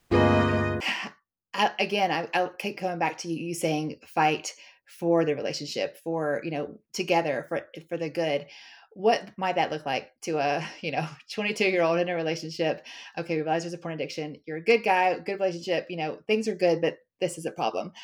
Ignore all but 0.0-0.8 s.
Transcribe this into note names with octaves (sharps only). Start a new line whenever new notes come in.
D2 G2 A#3 C4 F4 G#4 B4 D#5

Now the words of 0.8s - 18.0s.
I, again, I, I'll keep coming back to you, you saying fight for the relationship, for you know together for for the good. What might that look like to a you know 22 year old in a relationship? Okay, we realize there's a porn addiction. You're a good guy, good relationship. You know things are good, but this is a problem.